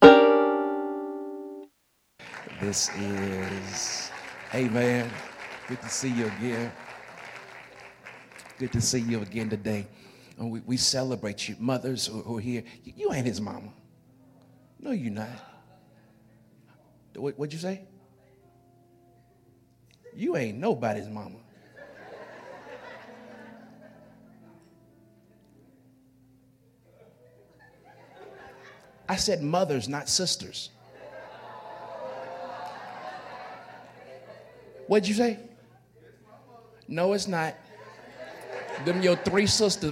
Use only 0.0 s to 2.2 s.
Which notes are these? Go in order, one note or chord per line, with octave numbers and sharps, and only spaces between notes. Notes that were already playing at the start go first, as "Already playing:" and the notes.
C#4 D4 G4 A#4